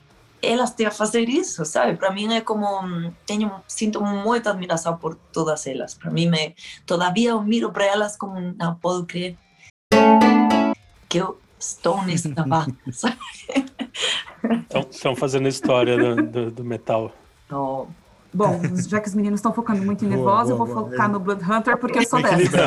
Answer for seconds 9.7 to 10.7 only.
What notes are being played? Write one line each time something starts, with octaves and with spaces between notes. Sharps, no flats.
A3 C#4
B3 D4
C#4 E4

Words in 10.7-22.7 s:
que eu estou nessa banda, sabe? Estão fazendo história do, do, do metal. Oh. Bom, já que os meninos estão focando muito em Nervosa, eu vou boa, focar é. no Blood Hunter, porque eu sou dessa.